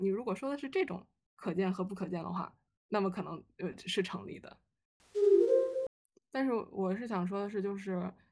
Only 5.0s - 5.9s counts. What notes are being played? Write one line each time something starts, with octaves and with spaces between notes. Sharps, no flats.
G#4
G4
F4
A#4
C5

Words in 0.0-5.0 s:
你如果说的是这种可见和不可见的话，那么可能呃是成立的。